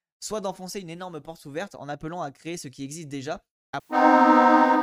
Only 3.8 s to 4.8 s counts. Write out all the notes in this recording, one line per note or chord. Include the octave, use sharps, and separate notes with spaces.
B3 C4 D#4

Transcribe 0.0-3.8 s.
soit d'enfoncer une énorme porte ouverte en appelant à créer ce qui existe déjà, à